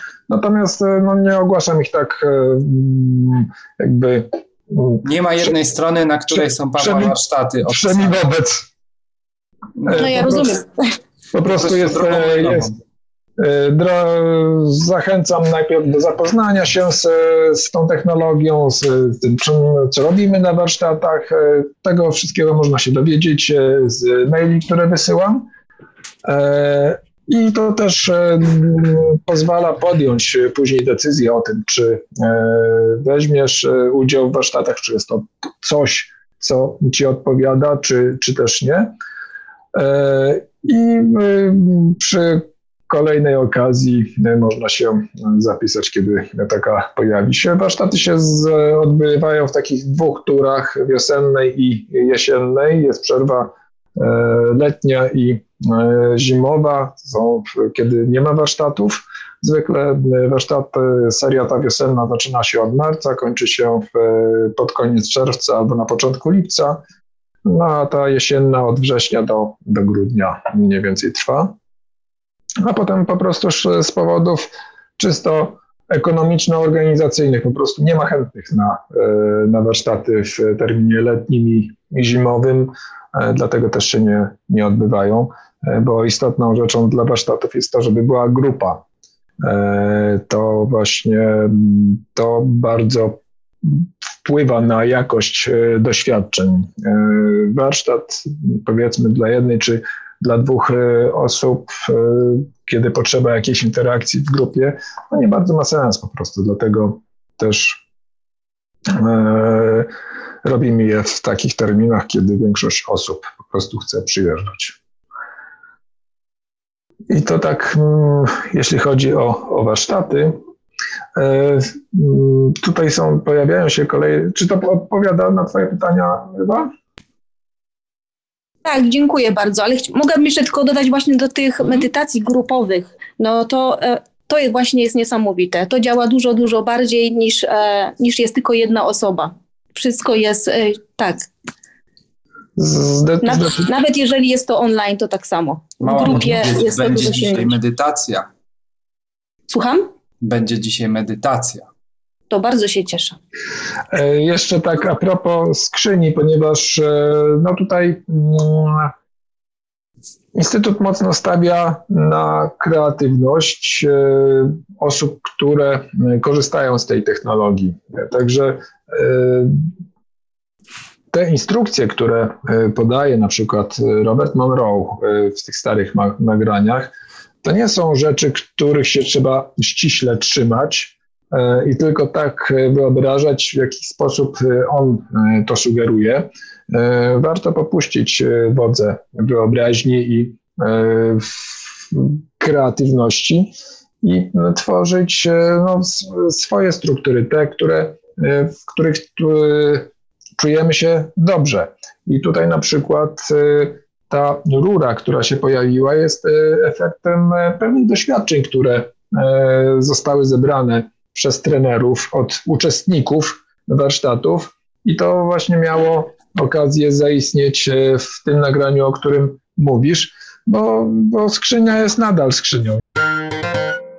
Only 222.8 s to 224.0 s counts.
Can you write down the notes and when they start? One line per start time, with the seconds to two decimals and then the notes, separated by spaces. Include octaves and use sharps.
222.96 D#3 F6
223.31 D#3
223.43 F3
223.54 D#3
223.68 F#6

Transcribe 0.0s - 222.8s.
Natomiast no, nie ogłaszam ich tak jakby nie ma jednej strony, na której są Pawła warsztaty. Przynajmniej wobec. No ja rozumiem. Po prostu jest, jest e, Zachęcam najpierw do zapoznania się z, z tą technologią, z tym, czym, co robimy na warsztatach. E, tego wszystkiego można się dowiedzieć e, z maili, które wysyłam. I to też e, pozwala podjąć później decyzję o tym, czy e, weźmiesz e, udział w warsztatach, czy jest to coś, co ci odpowiada, czy, czy też nie. I przy kolejnej okazji można się zapisać, kiedy taka pojawi się. Warsztaty się z, odbywają w takich dwóch turach, wiosennej i jesiennej. Jest przerwa letnia i E, zimowa, są, kiedy nie ma warsztatów. Zwykle e, warsztat, seria ta wiosenna zaczyna się od marca, kończy się pod koniec czerwca albo na początku lipca, no a ta jesienna od września do, do grudnia mniej więcej trwa. A potem po prostu z powodów czysto ekonomiczno-organizacyjnych po prostu nie ma chętnych na, e, na warsztaty w terminie letnim i zimowym, dlatego też się nie, nie odbywają. E, bo istotną rzeczą dla warsztatów jest to, żeby była grupa. E, to właśnie mm, to bardzo wpływa na jakość e, doświadczeń. Warsztat, powiedzmy, dla jednej czy dla dwóch osób, kiedy potrzeba jakiejś interakcji w grupie, no nie bardzo ma sens po prostu. Dlatego też robimy je w takich terminach, kiedy większość osób po prostu chce przyjeżdżać. I to tak, mm, jeśli chodzi o, o warsztaty. E, mm, tutaj są, pojawiają się kolejne. Czy to odpowiada na Twoje pytania, chyba? Tak, dziękuję bardzo, ale mogłabym jeszcze tylko dodać właśnie do tych mhm. medytacji grupowych. No to, e, to właśnie jest niesamowite. To działa dużo, dużo bardziej niż, e, niż jest tylko jedna osoba. Wszystko jest tak, nawet, nawet, jeżeli jest to online, to tak samo. W Mała grupie jest Będzie dzisiaj medytacja. Słucham? Będzie dzisiaj medytacja. To bardzo się cieszę. E, jeszcze tak a propos skrzyni, ponieważ e, no tutaj mm, Instytut mocno stawia na kreatywność e, osób, które korzystają z tej technologii. Także te instrukcje, które podaje na przykład Robert Monroe w tych starych nagraniach, to nie są rzeczy, których się trzeba ściśle trzymać i tylko tak wyobrażać, w jaki sposób on to sugeruje. Warto popuścić wodze wyobraźni i kreatywności i tworzyć no, swoje struktury, te, które, w których czujemy się dobrze. I tutaj na przykład ta rura, która się pojawiła, jest y, efektem y, pewnych doświadczeń, które zostały zebrane przez trenerów od uczestników warsztatów. I to właśnie miało okazję zaistnieć w tym nagraniu, o którym mówisz, bo, bo skrzynia jest nadal skrzynią.